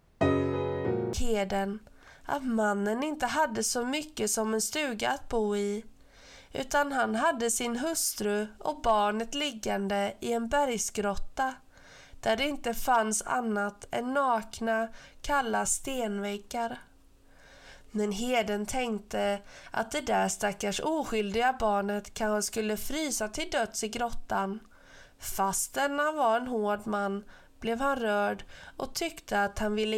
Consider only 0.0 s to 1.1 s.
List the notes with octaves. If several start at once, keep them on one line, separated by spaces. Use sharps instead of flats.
F#2 C#3 F#3 B4 D#5
G#4 B4
A#2 F3 G#3 F#4 A#4